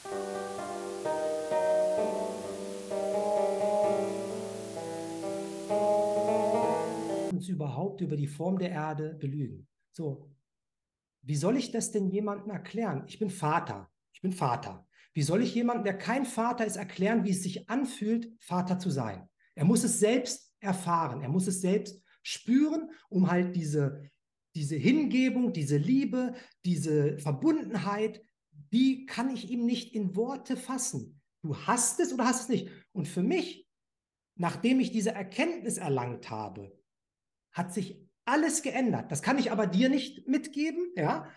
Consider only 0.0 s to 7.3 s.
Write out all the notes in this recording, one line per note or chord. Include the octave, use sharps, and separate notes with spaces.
G4
G2 F#4
G4
G2 F4
D#3 D#4
F#3 D#4
G2 A3
G2
D#3 G3
G#3
F#3 G3
G#3
A2 G3
A2
E3
G3
A2 G#3
A2 G#3
A3
G#3
A#3
E3 A3
G3